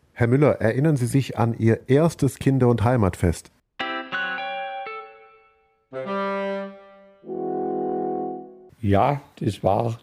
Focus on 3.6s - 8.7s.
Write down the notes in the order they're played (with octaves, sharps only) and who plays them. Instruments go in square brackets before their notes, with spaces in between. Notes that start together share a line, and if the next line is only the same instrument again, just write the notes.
[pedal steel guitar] C4 E4 G4
F#3 C4 C#5 F#6
C#5 G5
A4
[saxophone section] C3
G3
[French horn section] E3 G#3 C4 F#4